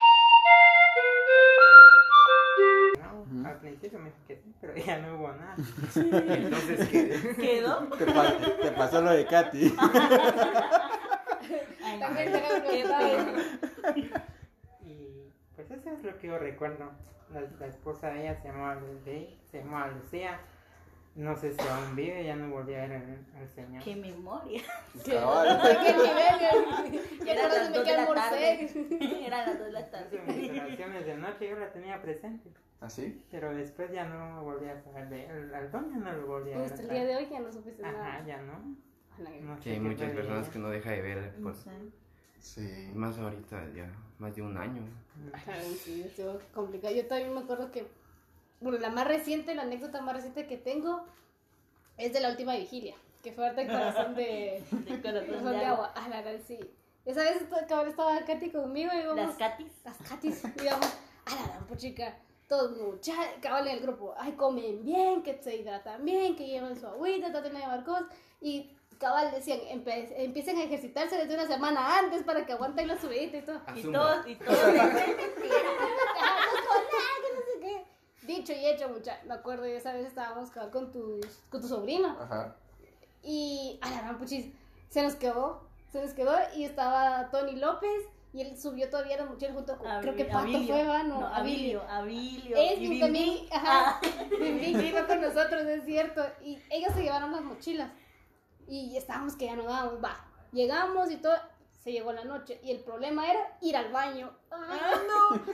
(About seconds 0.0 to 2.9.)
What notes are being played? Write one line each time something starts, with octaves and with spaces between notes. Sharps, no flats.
A#5
F5
B4
C5
F6
D6
C5
G4